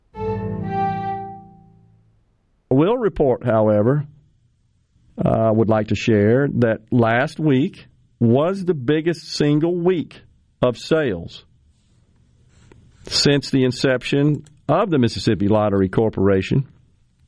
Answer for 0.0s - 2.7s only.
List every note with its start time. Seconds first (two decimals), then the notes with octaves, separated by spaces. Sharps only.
0.15 A1 G2 E3 A4
0.63 G4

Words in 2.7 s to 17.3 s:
will report, however, uh, would like to share that last week was the biggest single week of sales since the inception of the Mississippi Lottery Corporation.